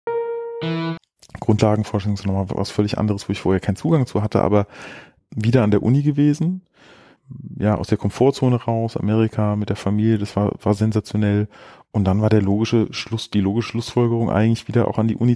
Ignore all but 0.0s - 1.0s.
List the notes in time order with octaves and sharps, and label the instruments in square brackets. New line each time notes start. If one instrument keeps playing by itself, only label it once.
[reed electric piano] A#4
[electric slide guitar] E3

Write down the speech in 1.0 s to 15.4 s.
Grundlagenforschung ist nochmal was völlig anderes, wo ich vorher keinen Zugang zu hatte, aber wieder an der Uni gewesen, ja, aus der Komfortzone raus, Amerika mit der Familie, das war, war sensationell und dann war der logische Schluss, die logische Schlussfolgerung eigentlich wieder auch an die Uni